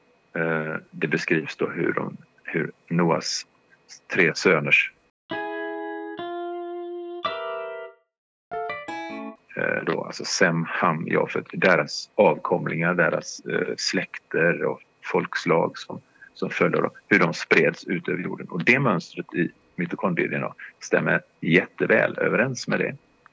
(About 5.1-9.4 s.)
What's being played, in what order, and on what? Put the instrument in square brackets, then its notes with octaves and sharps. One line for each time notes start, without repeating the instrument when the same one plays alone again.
[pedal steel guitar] E4 G#4 G#5
F4
G4 A#4 B4 E5 D6
[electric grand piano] A4 F5
[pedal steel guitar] D5 [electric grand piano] B6
[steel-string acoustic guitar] E4 [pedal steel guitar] G#5
[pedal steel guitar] A3 C#4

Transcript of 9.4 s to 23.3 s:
Eh, då, alltså Sem, Ham, Jafet, deras avkomlingar, deras eh, släkter och folkslag som, som följer, dem, hur de spreds ut över jorden. Och det mönstret i mitokondrierna stämmer jätteväl överens med det.